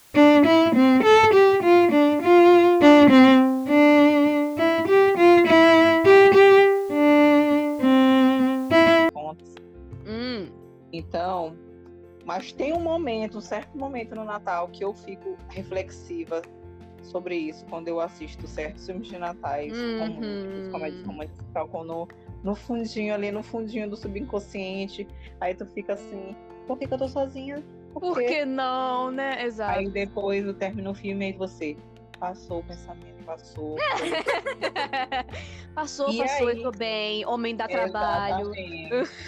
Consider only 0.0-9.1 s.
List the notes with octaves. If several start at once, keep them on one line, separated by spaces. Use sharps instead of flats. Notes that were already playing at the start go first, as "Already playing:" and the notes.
D4
E4
C4
A4
G4
F4
D4
F4
D4
C4
D4
E4
G4
F4
E4
G4
G4
D4
C4
E4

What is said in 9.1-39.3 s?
contas. Hum. Então, mas tem um momento, um certo momento no Natal que eu fico reflexiva sobre isso quando eu assisto certos filmes de natais, Uhum. românticos, comédias românticas, tocam no, no fundinho ali, no fundinho do subconsciente. Aí tu fica assim, por que, que eu tô sozinha? Por que não, né? Exato. Aí depois eu termino o filme e você passou o pensamento, passou. passou, E passou, aí? eu tô bem. Homem dá trabalho.